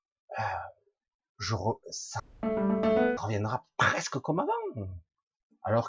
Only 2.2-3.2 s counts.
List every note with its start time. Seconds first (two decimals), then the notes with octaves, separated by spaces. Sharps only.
2.43 A3
2.57 G3
2.70 A3
2.83 A3
2.96 B3